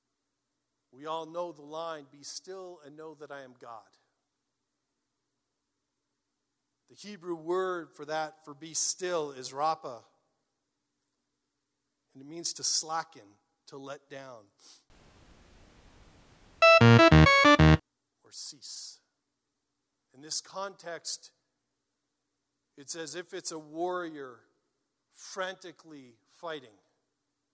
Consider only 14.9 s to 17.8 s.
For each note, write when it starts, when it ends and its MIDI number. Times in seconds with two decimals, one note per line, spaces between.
16.62 16.77 76
16.81 16.97 46
16.99 17.08 64
17.11 17.24 39
17.26 17.44 73
17.45 17.55 62
17.59 17.74 39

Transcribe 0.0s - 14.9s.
We all know the line be still and know that I am God. The Hebrew word for that, for be still, is rapa. And it means to slacken to let down